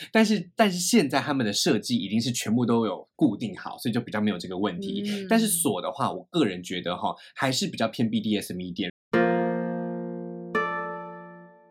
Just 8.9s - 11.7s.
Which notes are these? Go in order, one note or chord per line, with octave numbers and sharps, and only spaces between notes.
F3 A#3
A4 D5